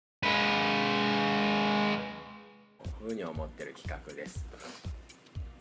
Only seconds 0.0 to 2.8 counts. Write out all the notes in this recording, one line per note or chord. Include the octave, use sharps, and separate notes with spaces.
G#3 B4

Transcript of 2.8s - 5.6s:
ふうに思ってる企画です。